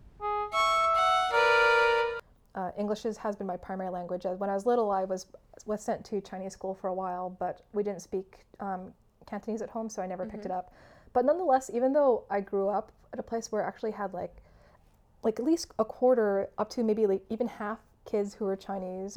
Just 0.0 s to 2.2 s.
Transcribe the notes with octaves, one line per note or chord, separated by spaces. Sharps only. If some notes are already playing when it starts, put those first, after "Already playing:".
G#4
E5 C#6
F#5
A#4 B4 D5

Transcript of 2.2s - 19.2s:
uh, English is, has been my primary language. When I was little, I was was sent to Chinese school for a while, but we didn't speak um, Cantonese at home, so I never picked it up. But nonetheless, even though I grew up at a place where I actually had like like at least a quarter up to maybe like even half kids who were Chinese